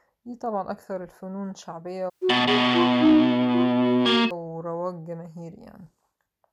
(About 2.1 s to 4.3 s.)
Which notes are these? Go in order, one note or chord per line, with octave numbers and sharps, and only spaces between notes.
F#4
B2
B2 G#4
F4
D#4
F4
F#4
A#3